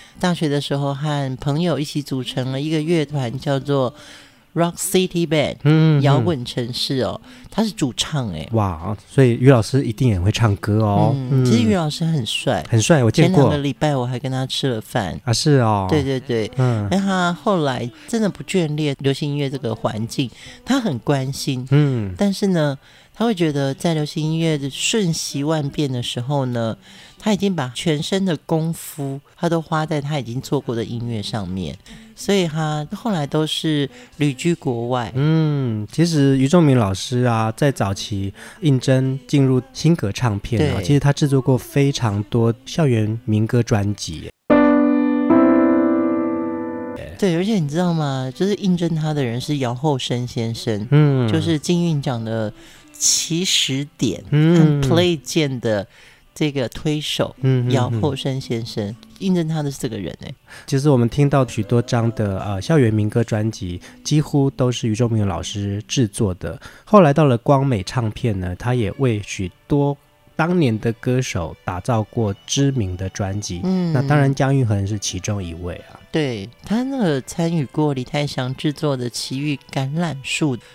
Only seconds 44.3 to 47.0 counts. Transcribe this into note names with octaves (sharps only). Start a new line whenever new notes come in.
B3 D4
C4 E4